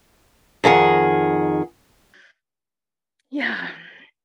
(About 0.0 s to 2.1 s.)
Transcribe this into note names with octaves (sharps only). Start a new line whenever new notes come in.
F2 D#3 G#4 F#5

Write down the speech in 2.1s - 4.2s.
Ja,